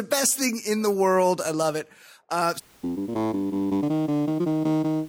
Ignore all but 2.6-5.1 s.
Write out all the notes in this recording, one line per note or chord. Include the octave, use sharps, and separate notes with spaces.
F2
G2
A#2
A2
G2
G2
G2
D3
D#3
D3
D#3
F3
D#3
D#3
D#3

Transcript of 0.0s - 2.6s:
the best thing in the world. I love it. Uh,